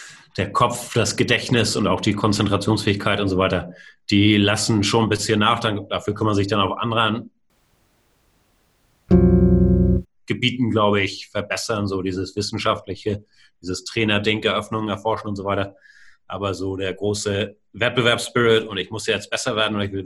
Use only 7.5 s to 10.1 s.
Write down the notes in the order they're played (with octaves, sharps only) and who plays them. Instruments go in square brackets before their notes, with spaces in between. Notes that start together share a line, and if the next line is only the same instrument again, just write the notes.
[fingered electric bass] B1 F2 F3 F#3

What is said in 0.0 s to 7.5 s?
der Kopf, das Gedächtnis und auch die Konzentrationsfähigkeit und so weiter, die lassen schon ein bisschen nach. Dann, dafür kann man sich dann auf anderen